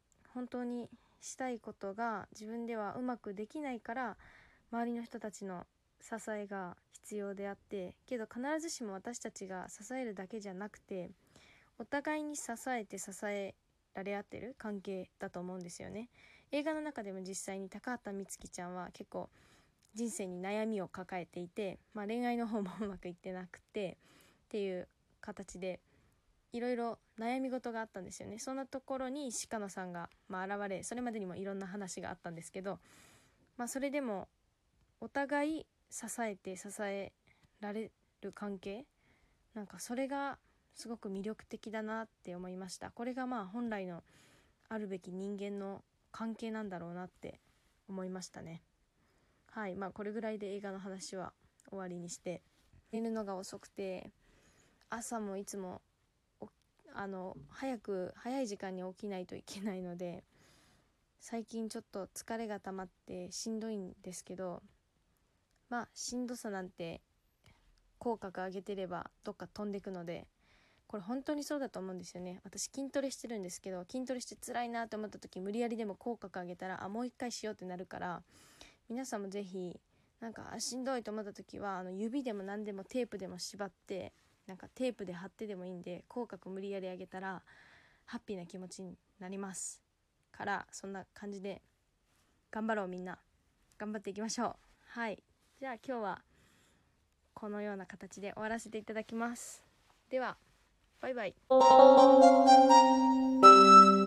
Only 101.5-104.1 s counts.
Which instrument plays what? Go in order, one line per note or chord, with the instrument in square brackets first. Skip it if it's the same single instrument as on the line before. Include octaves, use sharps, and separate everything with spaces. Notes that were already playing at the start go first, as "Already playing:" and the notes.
Already playing: [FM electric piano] C4
[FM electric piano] C4 [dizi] A#5
[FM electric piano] C4
C#4
[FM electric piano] C4 [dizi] G5
[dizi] F5
G5
A#5
[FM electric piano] G3 [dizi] E6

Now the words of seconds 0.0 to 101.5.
本当にしたいことが自分ではうまくできないから周りの人たちの支えが必要であってけど必ずしも私たちが支えるだけじゃなくてお互いに支えて支えられ合ってる関係だと思うんですよね。映画の中でも実際に高畑充希ちゃんは結構人生に悩みを抱えていて、まあ、恋愛の方もうまくいってなくてっていう形でいろいろ悩み事があったんですよね。そんなところに鹿野さんが、まあ、現れそれまでにもいろんな話があったんですけど、まあ、それでもお互い支えて支えられる関係なんかそれがすごく魅力的だなって思いました。これがまあ本来のあるべき人間の関係なんだろうなって思いましたね。はい。まあこれぐらいで映画の話は終わりにして寝るのが遅くて朝もいつもあの早く早い時間に起きないといけないので最近ちょっと疲れが溜まってしんどいんですけどまあしんどさなんて口角上げてればどっか飛んでくのでこれ本当にそうだと思うんですよね。私筋トレしてるんですけど筋トレして辛いなと思った時無理やりでも口角上げたらあもう一回しようってなるから皆さんも是非なんかしんどいと思った時はあの指でも何でもテープでも縛ってなんかテープで貼ってでもいいんで口角無理やり上げたらハッピーな気持ちになります。からそんな感じで頑張ろうみんな。頑張っていきましょう。はい。じゃあ今日はこのような形で終わらせていただきます。ではバイバイ。